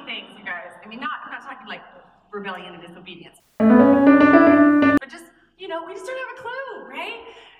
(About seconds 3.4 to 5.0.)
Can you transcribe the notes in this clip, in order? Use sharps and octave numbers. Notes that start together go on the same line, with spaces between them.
A3
B3
C#4
C#4
D4
D4
E4
D4
D4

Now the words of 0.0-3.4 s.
things, you guys. I mean, not I'm not talking like rebellion and disobedience,